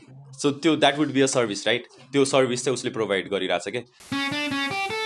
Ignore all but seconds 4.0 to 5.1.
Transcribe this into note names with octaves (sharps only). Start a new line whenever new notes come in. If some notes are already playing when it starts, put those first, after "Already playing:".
C#4
D4
C#4
G4
A4